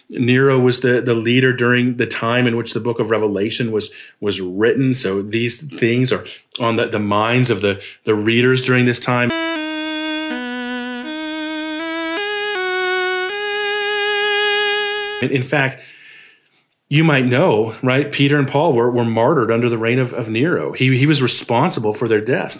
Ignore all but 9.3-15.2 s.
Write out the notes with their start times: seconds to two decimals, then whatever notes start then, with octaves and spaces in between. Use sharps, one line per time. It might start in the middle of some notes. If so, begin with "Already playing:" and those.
Already playing: E4
9.56 D#4
10.31 B3
11.05 D#4
11.80 E4
12.17 G#4
12.55 F#4
13.29 G#4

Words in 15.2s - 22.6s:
And in fact, you might know, right? Peter and Paul were, were martyred under the reign of, of Nero. He, he was responsible for their deaths.